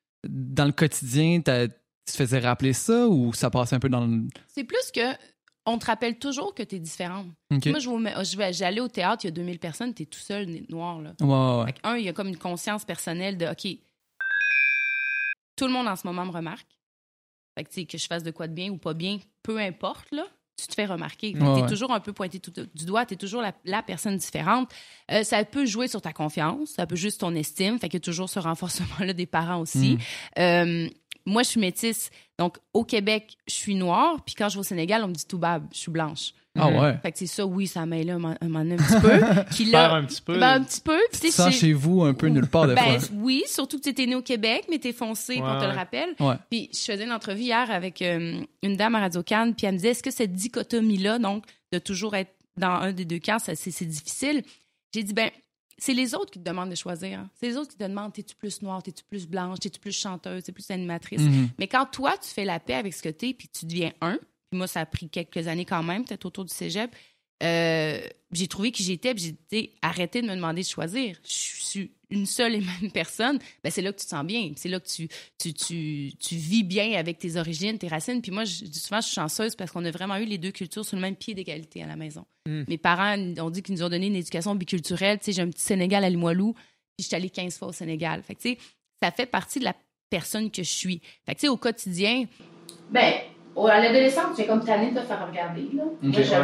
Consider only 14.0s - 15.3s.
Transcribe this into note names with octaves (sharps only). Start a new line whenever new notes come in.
G6
G#6
D#7
D7